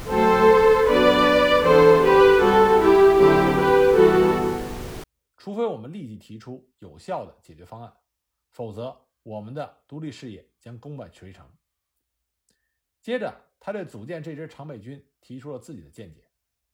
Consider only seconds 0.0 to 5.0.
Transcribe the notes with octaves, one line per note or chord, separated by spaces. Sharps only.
F#3 A3 C4 A4 C5
F#3 B3 D4 B4 D5
E3 B3 D4 A4 C5
G4 B4
G3 C4 F#4 A4
E4 G4
D3 F#3 C4 E4 G4
G4 B4
E3 G3 B3 F#4 A4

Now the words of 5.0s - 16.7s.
除非我们立即提出有效的解决方案，否则我们的独立事业将功败垂成。接着，他对组建这支常备军提出了自己的见解。